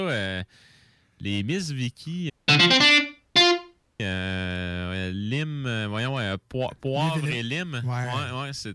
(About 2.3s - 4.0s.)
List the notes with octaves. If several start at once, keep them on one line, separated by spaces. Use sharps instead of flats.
D3
F3
C4
D4
F4